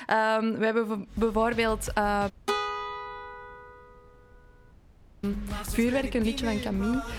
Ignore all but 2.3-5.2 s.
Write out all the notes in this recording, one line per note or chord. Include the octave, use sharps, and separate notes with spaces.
G#4 B4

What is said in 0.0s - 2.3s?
Um, we hebben bijvoorbeeld